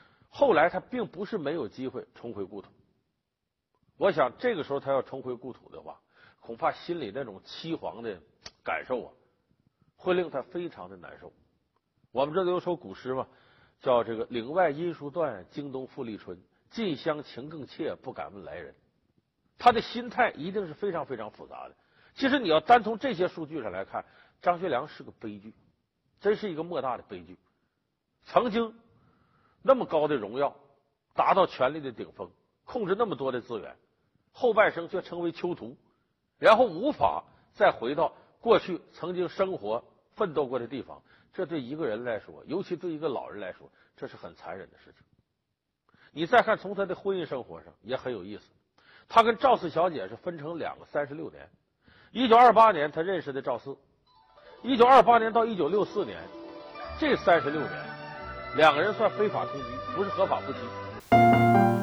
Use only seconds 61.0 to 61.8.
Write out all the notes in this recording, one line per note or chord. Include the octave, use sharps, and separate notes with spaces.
A#2 F5
A#2 F5
G3 G5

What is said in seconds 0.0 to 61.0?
后来他并不是没有机会重回故土。我想这个时候他要重回故土的话，恐怕心里那种凄惶的感受啊，会令他非常的难受。我们这里有首古诗嘛，叫这个“岭外音书断，京东复历春。近乡情更怯，不敢问来人。”他的心态一定是非常非常复杂的。其实你要单从这些数据上来看，张学良是个悲剧，真是一个莫大的悲剧。曾经那么高的荣耀，达到权力的顶峰，控制那么多的资源，后半生却成为囚徒，然后无法再回到过去曾经生活奋斗过的地方。这对一个人来说，尤其对一个老人来说，这是很残忍的事情。你再看从他的婚姻生活上也很有意思。他跟赵四小姐是分成两个三十六年。一九二八年他认识的赵四，一九二八年到一九六四年这三十六年，两个人算非法同居，不是合法夫妻。